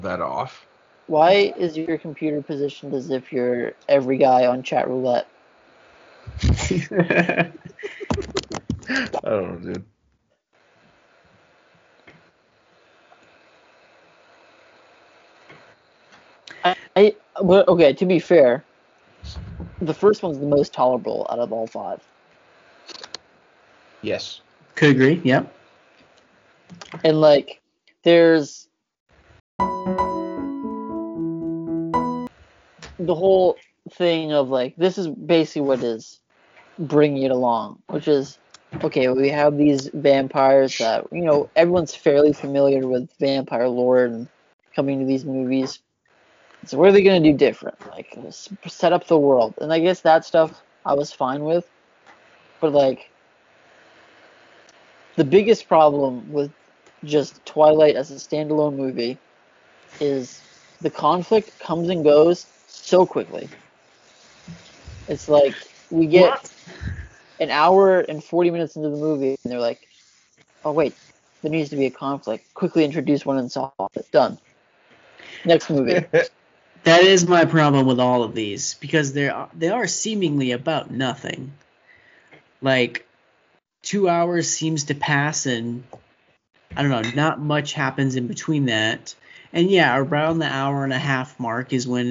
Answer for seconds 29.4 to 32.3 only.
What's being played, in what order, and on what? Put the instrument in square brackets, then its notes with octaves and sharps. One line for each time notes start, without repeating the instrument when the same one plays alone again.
[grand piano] F#3 B5
F#3
B5
E4
C#4
A3
E4
E3
E3
E3
B3 B5